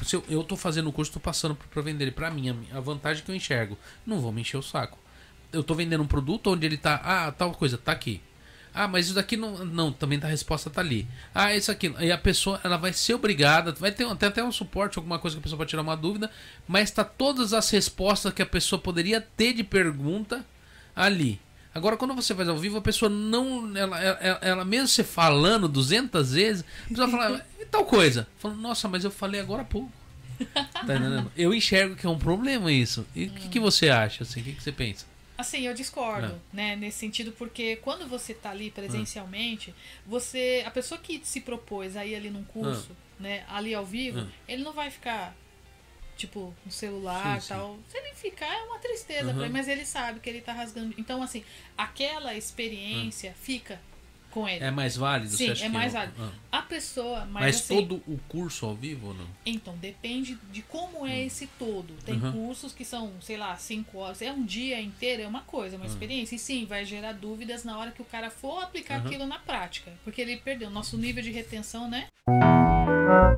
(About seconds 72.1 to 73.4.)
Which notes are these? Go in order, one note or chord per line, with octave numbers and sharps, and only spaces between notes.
B2 F#5
E2
G1
D4 B4
F#3
A#1 C5